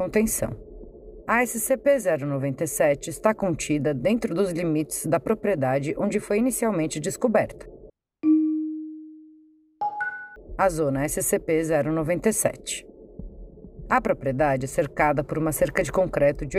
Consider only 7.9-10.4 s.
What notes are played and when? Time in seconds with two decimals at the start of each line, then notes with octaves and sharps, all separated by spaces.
8.23 D#4
9.81 G#5
10.01 F#6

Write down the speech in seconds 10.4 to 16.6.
a zona SCP-097. A propriedade é cercada por uma cerca de concreto de